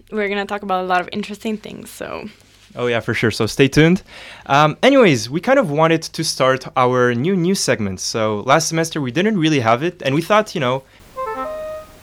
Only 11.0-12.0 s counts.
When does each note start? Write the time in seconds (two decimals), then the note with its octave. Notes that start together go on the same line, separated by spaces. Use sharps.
11.17 C5
11.26 A4
11.35 C4
11.45 D#5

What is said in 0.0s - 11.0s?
We're gonna talk about a lot of interesting things. So Oh, yeah, for sure. So stay tuned. Um, anyways, we kind of wanted to start our new news segment. So last semester we didn't really have it, and we thought, you know,